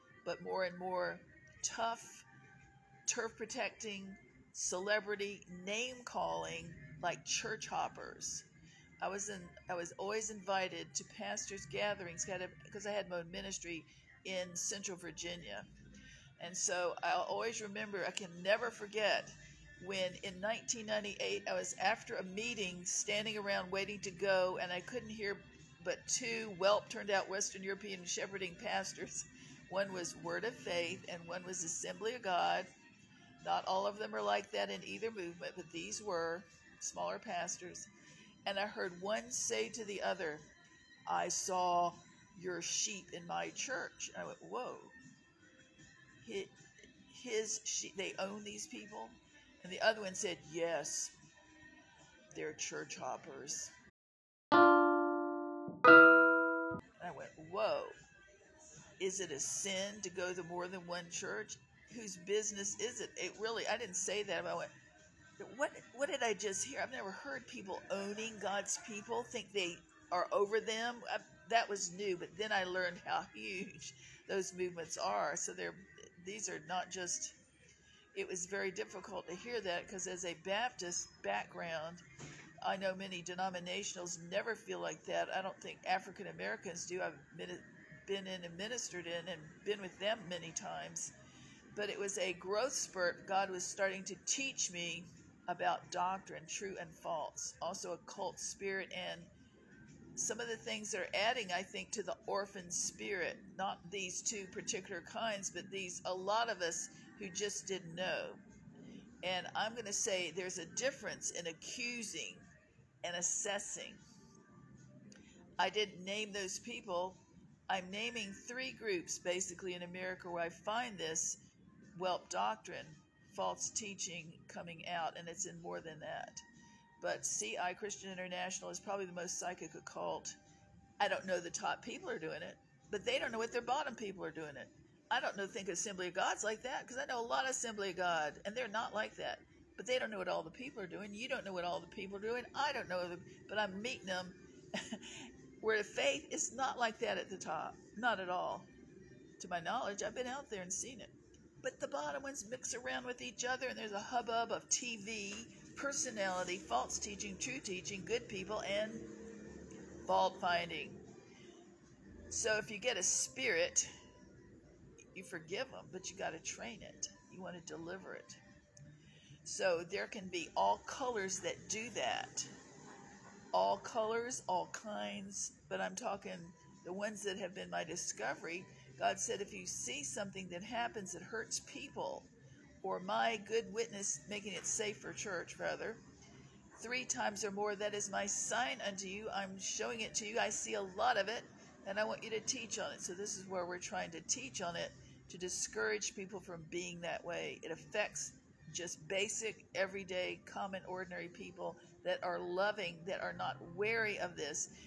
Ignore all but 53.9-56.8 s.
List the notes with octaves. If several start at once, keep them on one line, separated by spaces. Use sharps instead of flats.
D4 F4
E4 B4 D#6 F6